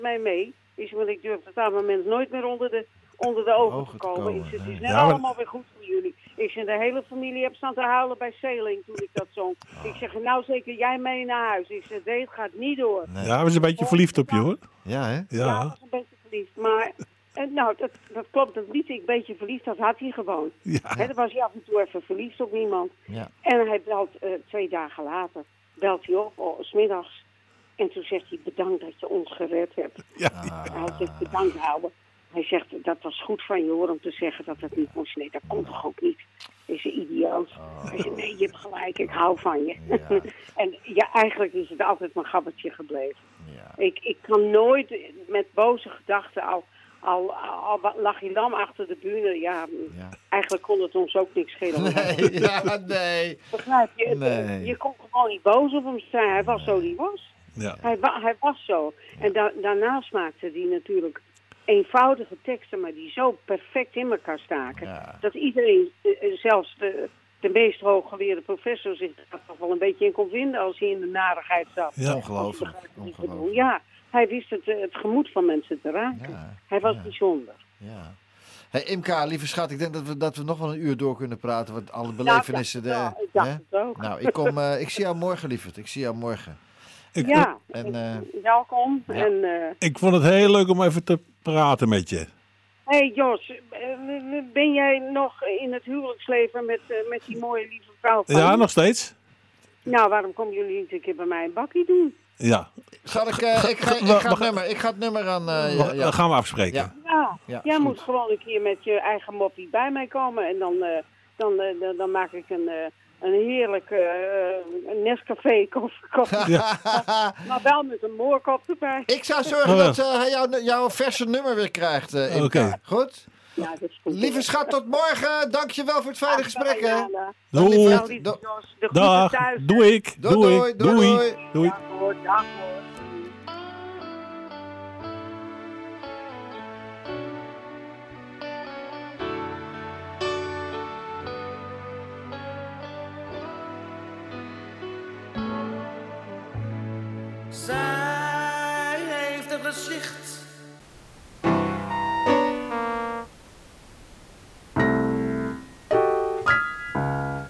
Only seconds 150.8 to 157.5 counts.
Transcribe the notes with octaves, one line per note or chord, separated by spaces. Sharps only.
G2 C3 E3 F#4
A#5
B3 D4 C#5
A#3
C2 A3 A#6
F#4 G4 A4 D#5
D#6 F6 G#6 B6
C#2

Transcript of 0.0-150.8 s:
mij mee. Ik zei, want ik durf op dat moment nooit meer onder de, onder de ogen, Ogen te komen. komen, Ik zei, het is net Ja, maar- allemaal weer goed voor jullie. Ik zei, de hele familie heb staan te huilen bij Zeeling toen ik dat zong. Ik zeg, nou zeker jij mee naar huis. Ik zei, nee, het gaat niet door. Nee. Ja, we zijn een beetje verliefd op je hoor. Ja, hè? Ja, Ja, hij was een beetje verliefd. Maar en nou, dat, dat klopt. Dat lied, ik een beetje verliefd, dat had hij gewoon. ja. Hè, dan was hij af en toe even verliefd op iemand. Ja. En hij belt eh, twee dagen later, belt hij op, oh, 's middags. En toen zegt hij, bedankt dat je ons gered hebt. ja. Hij zegt, bedankt houden. Hij zegt, dat was goed van je hoor om te zeggen dat het niet moest. Nee, dat kon toch ook niet. Is een idioot. Hij zegt, nee, je hebt gelijk, ik hou van je. Ja. en ja, eigenlijk is het altijd mijn gabbertje gebleven. Ja. Ik, ik kan nooit met boze gedachten al, al, al lag hij lam achter de bühne. Ja, Ja. eigenlijk kon het ons ook niks schelen. Nee, ja, nee. Begrijp je? Nee. Je kon gewoon niet boos op hem zijn. Hij was zo die was. ja. Hij, wa- hij was zo. En da daarnaast maakte hij natuurlijk eenvoudige teksten, maar die zo perfect in elkaar staken. Ja. Dat iedereen, eh, eh, zelfs de, de meest hooggeleerde professor, zich daar toch wel een beetje in kon vinden als hij in de narigheid zat. Ja. Ongelooflijk. Ongelooflijk. Ja, hij wist het, eh, het gemoed van mensen te raken. Ja, Hij was ja. bijzonder. Ja. Hey, MK, lieve schat, ik denk dat we, dat we nog wel een uur door kunnen praten. Want alle belevenissen. Nou, ja, de, ja, ik dacht hè? het ook. Nou, ik, kom, eh, ik zie jou morgen, lieverd. Ik zie jou morgen. Ik, Ja, En, eh, welkom. ja. En, eh ik vond het heel leuk om even te praten met je. hey Jos, ben jij nog in het huwelijksleven met, met die mooie lieve vrouw van Ja, nog steeds? Nou, waarom komen jullie niet een keer bij mij een bakkie doen? Ja, Zal ik, eh, ik, ga, ik, ga het nummer, ik ga het nummer aan. eh, ja, gaan we afspreken. Ja. Ja, Ja, jij moet gewoon een keer met je eigen moppie bij mij komen. En dan, eh, dan, eh, dan, dan maak ik een, eh, een heerlijke eh, Nescafé koffie. koffie. Maar wel met een moorkop erbij. Ik zou zorgen dat eh, hij jouw, jouw verse nummer weer krijgt, eh. Oké. Goed? Ja, dat is goed. Lieve schat, tot morgen. Dankjewel voor het fijne gesprek, hè. Ja, Doei. Lieve- lieve Do- Jos, de groeten Dag, thuis. doe ik. Doei, Doe doei, ik. doei, Doei. doei. Doei. Dag hoor, dag hoor. Zij heeft een gezicht